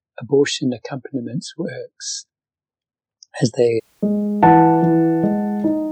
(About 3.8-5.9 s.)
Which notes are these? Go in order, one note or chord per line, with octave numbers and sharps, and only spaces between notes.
G#3
E3 F#5 A5
E3
G#3
D#4